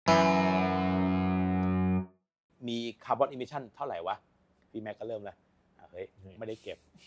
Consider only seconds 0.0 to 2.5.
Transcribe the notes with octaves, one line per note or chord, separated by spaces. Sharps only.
F#2 E3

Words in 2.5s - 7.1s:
มี carbon emission เท่าไหร่วะ พี่แม็กก็เริ่มแล้วอะเฮ้ยไม่ได้เก็บ